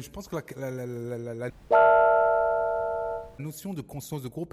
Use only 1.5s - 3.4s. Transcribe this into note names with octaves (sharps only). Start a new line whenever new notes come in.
A#4 D5 E5 A5 E6 F6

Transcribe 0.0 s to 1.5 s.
je pense que la,